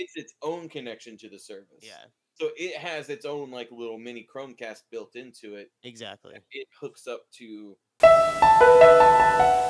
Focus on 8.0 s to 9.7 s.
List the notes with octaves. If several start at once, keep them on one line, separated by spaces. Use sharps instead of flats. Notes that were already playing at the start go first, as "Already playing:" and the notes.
E5
A5
B4
E5
A5
A5
F#5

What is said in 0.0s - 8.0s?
it's its own connection to the service. Yeah, So it has its own like little mini Chromecast built into it. exactly. It hooks up to